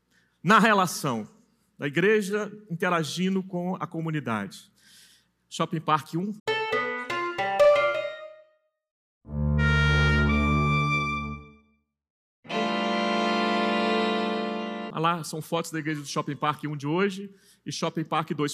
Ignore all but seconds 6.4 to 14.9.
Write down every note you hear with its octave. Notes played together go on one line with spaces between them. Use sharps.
A4
B3
F4
G3
D5
F4
D#5
D2
A#4
D6
E3 G3 A3 D4 F4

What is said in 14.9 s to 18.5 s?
ah lá são fotos da igreja do Shopping Park 1 de hoje e Shopping Park 2.